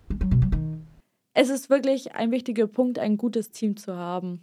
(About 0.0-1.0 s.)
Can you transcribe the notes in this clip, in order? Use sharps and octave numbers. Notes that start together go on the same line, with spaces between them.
G#3
F#3
B2
F#3
D#3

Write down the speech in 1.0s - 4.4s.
es ist wirklich ein wichtiger Punkt, ein gutes Team zu haben.